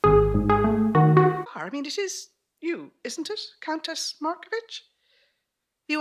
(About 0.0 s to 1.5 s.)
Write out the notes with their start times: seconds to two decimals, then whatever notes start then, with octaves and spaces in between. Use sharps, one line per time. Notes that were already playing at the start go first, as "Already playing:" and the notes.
0.04 G#1 G#4
0.34 G#2
0.49 G#4
0.64 A3
0.95 D#3 F#4
1.17 F#4